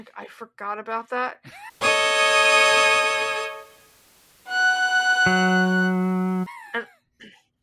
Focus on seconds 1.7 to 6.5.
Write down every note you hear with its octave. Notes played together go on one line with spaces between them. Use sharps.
A4 C#5 D#5 D#6
F#5 F#6
F#3